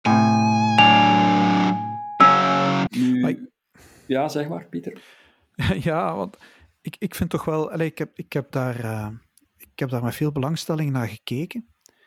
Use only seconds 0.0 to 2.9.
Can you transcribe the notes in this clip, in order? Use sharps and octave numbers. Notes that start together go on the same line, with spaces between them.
A2 C3 G#5
F#3 D4 G#5 F7
C#3 F#3 C#4 E6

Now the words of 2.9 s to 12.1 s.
nu, Ja, zeg maar, Pieter. ja, want ik, ik vind toch wel, allez, ik, heb, ik, heb daar, uh, ik heb daar met veel belangstelling naar gekeken.